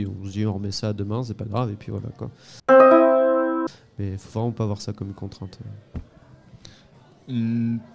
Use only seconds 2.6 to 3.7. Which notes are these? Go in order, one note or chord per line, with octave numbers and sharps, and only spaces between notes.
C4
D#5
E4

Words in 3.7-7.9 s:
Mais faut vraiment pas voir ça comme une contrainte. Une